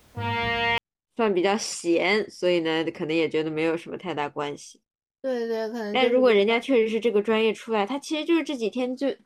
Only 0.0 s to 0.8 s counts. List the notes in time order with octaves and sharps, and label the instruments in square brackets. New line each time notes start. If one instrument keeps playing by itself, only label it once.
[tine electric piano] G#2 [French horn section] A#3
[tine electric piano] A#1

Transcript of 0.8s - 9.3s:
算比较闲，所以呢，可能也觉得没有什么太大关系。对对，可能。但如果人家确实是这个专业出来，他其实就是这几天就